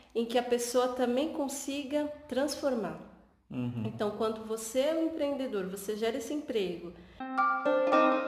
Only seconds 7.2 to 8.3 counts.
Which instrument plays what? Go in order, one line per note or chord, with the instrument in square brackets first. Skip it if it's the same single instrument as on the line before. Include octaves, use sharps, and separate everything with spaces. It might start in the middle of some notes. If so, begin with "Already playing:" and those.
Already playing: [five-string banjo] C4
[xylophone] G5 D6 F6
[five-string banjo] D4 [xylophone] C5
[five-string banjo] F4
[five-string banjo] C4 D#4 [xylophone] G5 D6 F6
[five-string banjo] D#4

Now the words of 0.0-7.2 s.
em que a pessoa também consiga transformar. Uhum. Então, quando você é um empreendedor, você gera esse emprego,